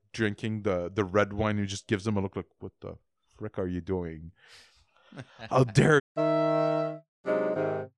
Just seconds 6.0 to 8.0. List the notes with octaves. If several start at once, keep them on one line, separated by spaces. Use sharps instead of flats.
D#3 E5
C3 F#3 G#3 C4 D4 D#4
G#2 C3 D#3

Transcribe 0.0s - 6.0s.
drinking the the red wine. He just gives him a look like, "What the frick are you doing? How dare